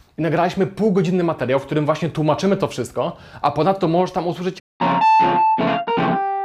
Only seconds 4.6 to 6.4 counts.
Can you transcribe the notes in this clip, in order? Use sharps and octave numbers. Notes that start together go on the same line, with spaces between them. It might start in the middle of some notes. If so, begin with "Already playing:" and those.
F2 C#3 F3 C#4 F4 A#5
A5
F2 C#3 F3 C#4 F4
F2 C#3 E3 A3
F5
A#4
F2 C#3 E3 A3 G4